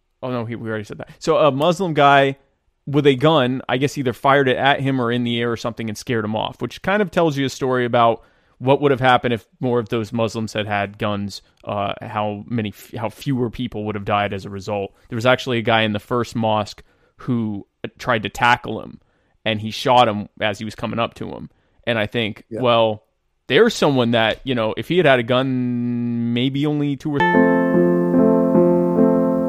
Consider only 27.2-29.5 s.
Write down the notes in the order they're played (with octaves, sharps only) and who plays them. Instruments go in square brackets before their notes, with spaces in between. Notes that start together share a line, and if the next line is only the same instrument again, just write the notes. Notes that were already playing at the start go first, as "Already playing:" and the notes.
Already playing: [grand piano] F3 [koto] A4
[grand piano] A3 C4
F3
A3 C4
F3
A3 C4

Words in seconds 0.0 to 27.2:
Oh no, he, we already said that. So a Muslim guy with a gun, I guess, either fired it at him or in the air or something and scared him off, which kind of tells you a story about what would have happened if more of those Muslims had had guns. Uh, how many, how fewer people would have died as a result. There was actually a guy in the first mosque who tried to tackle him, and he shot him as he was coming up to him. And I think, Yeah. well, there's someone that you know, if he had had a gun, maybe only two or